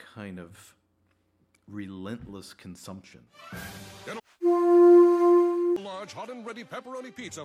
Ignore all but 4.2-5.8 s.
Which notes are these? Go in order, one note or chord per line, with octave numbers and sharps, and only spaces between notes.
F4